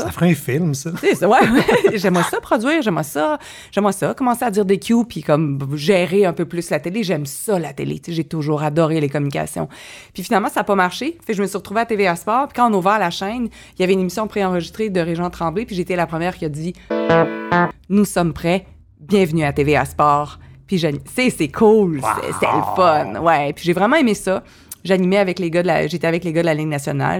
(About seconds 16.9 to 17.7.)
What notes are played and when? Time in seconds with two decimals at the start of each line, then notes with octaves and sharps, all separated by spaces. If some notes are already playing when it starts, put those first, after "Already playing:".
Already playing: A3 E4 B4 D5
17.09 E3
17.52 F3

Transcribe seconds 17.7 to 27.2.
«Nous sommes prêts, bienvenue à TVA Sport». Puis c'est cool, c'est- le fun. Ouais, puis j'ai vraiment aimé ça. J'animais avec les gars de la, j'étais avec les gars de la Ligue nationale.